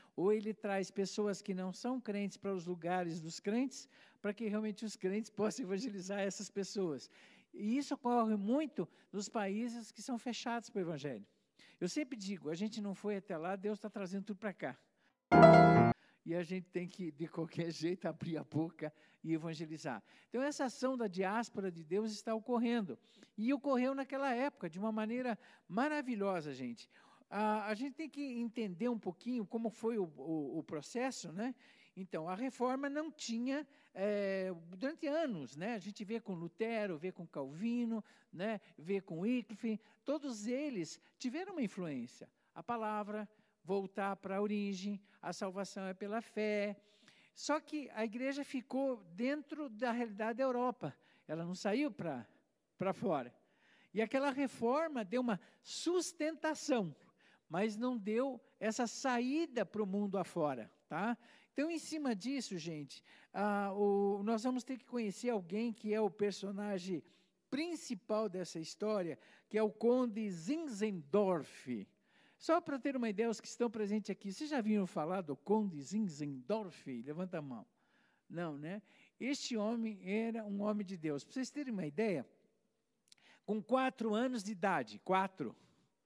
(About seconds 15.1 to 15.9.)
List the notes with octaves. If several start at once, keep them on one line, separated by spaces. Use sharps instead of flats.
E2 E3 G3 A#3 F5
E5
F5
A#2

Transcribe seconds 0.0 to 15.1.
Ou ele traz pessoas que não são crentes para os lugares dos crentes, para que realmente os crentes possam evangelizar essas pessoas. E isso ocorre muito nos países que são fechados para o evangelho. Eu sempre digo, a gente não foi até lá, Deus está trazendo tudo para cá